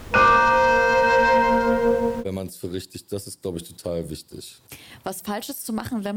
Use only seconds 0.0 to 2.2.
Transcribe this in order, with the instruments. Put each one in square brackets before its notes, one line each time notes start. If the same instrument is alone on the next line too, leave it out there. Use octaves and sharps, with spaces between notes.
[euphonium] A#3 [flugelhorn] A#4 [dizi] C5 [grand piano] D6 F#6 D#7